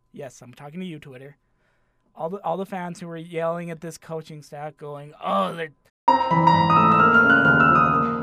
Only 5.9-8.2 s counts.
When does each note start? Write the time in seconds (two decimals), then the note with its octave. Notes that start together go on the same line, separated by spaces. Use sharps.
6.08 C4 A#5
6.31 E3 B5
6.47 A#5
6.53 G#2 B5
6.70 D#6
6.76 A3 E6
6.92 E6
6.99 A#3 F6
7.14 F6
7.22 C#3
7.30 F#6
7.45 D#2 F6
7.60 E6
7.68 F3
7.75 D#6
7.91 A#3